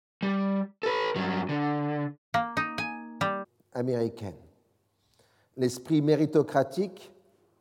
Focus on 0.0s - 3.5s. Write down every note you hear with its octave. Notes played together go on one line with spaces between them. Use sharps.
G3
A4 B4
G2 F#3
D3
A#3
D#4
G#5
G3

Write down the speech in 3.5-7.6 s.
américaines. L'esprit méritocratique